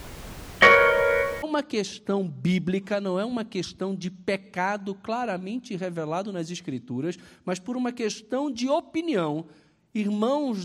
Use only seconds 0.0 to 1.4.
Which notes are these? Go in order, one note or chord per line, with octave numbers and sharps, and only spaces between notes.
A#4 B4 C#5 D#5